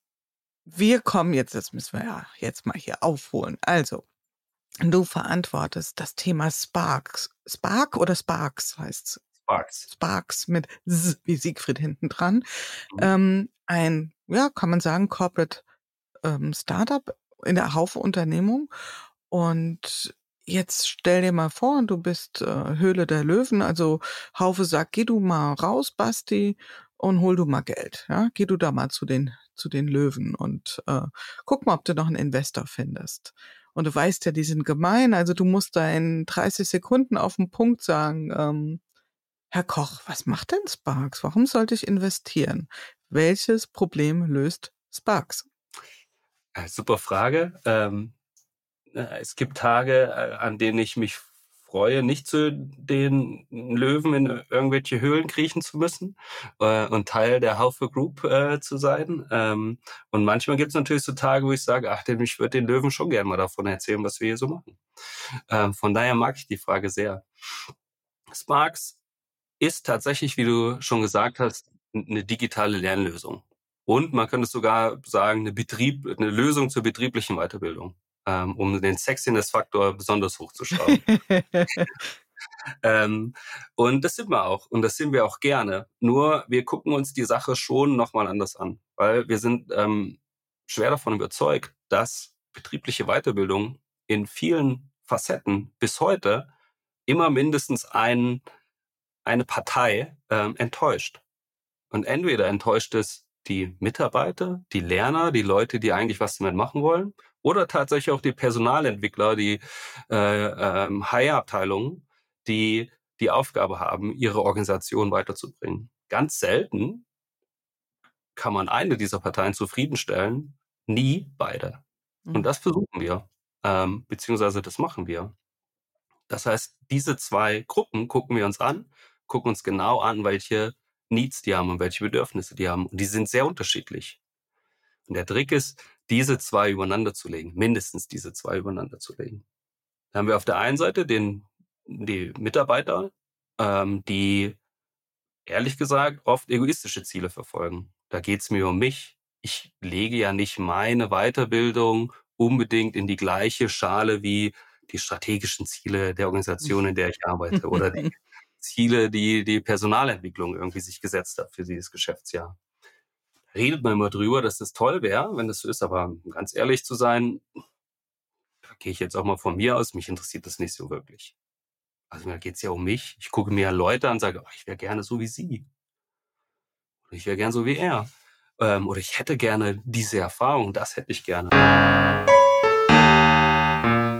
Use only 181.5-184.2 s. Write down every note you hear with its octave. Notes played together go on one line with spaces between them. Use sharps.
G1 C#3 G#4
C#5 B5
A4
D#2
A#2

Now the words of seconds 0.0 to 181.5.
wir kommen jetzt, das müssen wir ja jetzt mal hier aufholen. Also, du verantwortest das Thema Sparks. Spark oder Sparks heißt Sparks. Sparks mit S wie Siegfried hinten dran. Mhm. Ähm, ein, ja, kann man sagen, Corporate ähm, Startup in der Haufe Unternehmung. Und jetzt stell dir mal vor, du bist äh, Höhle der Löwen, also Haufe sagt, geh du mal raus, Basti, und hol du mal Geld. Ja, geh du da mal zu den zu den Löwen und äh, guck mal, ob du noch einen Investor findest. Und du weißt ja, die sind gemein, also du musst da in 30 Sekunden auf den Punkt sagen, ähm, Herr Koch, was macht denn Sparks? Warum sollte ich investieren? Welches Problem löst Sparks? Super Frage. Ähm, äh, es gibt Tage, äh, an denen ich mich freue, nicht zu den Löwen in irgendwelche Höhlen kriechen zu müssen äh, und Teil der Haufe Group äh, zu sein. Ähm, und manchmal gibt es natürlich so Tage, wo ich sage, ach, ich würde den Löwen schon gerne mal davon erzählen, was wir hier so machen. Ähm, von daher mag ich die Frage sehr. Sparks ist tatsächlich, wie du schon gesagt hast, eine digitale Lernlösung. Und man könnte sogar sagen, eine Betrieb, eine Lösung zur betrieblichen Weiterbildung, um den Sexiness-Faktor besonders hochzuschrauben. ähm, und das sind wir auch. Und das sind wir auch gerne. Nur wir gucken uns die Sache schon nochmal anders an. Weil wir sind ähm, schwer davon überzeugt, dass betriebliche Weiterbildung in vielen Facetten bis heute immer mindestens ein, eine Partei ähm, enttäuscht. Und entweder enttäuscht es die Mitarbeiter, die Lerner, die Leute, die eigentlich was damit machen wollen, oder tatsächlich auch die Personalentwickler, die äh, ähm, HR-Abteilungen, die die Aufgabe haben, ihre Organisation weiterzubringen. Ganz selten kann man eine dieser Parteien zufriedenstellen, nie beide. Mhm. Und das versuchen wir, ähm, beziehungsweise das machen wir. Das heißt, diese zwei Gruppen gucken wir uns an, gucken uns genau an, welche Needs die haben und welche Bedürfnisse die haben. Und die sind sehr unterschiedlich. Und der Trick ist, diese zwei übereinander zu legen, mindestens diese zwei übereinander zu legen. Da haben wir auf der einen Seite den, die Mitarbeiter, ähm, die ehrlich gesagt oft egoistische Ziele verfolgen. Da geht's mir um mich. Ich lege ja nicht meine Weiterbildung unbedingt in die gleiche Schale wie die strategischen Ziele der Organisation, in der ich arbeite oder die Ziele, die die Personalentwicklung irgendwie sich gesetzt hat für dieses Geschäftsjahr. Redet man immer drüber, dass das toll wäre, wenn das so ist, aber ganz ehrlich zu sein, da gehe ich jetzt auch mal von mir aus, mich interessiert das nicht so wirklich. Also mir geht's ja um mich. Ich gucke mir Leute an und sage, oh, ich wäre gerne so wie sie. Oder ich wäre gerne so wie er. Ähm, oder ich hätte gerne diese Erfahrung, das hätte ich gerne.